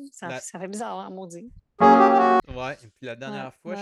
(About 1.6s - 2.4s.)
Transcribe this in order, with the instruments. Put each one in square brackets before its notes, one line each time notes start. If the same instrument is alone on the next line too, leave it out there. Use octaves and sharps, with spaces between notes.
[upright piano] F#3 A#3 C#4 [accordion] G#4
[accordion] G4
G4
F#4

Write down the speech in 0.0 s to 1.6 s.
ça, La- ça fait bizarre, hein, maudit.